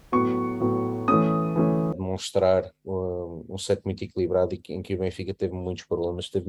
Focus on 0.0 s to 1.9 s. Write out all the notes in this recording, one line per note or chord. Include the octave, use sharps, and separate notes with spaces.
A2 F#3 B3 C#6
A2 F#3 B3
E3 A3 C#4 D#6
E3 A3 C#4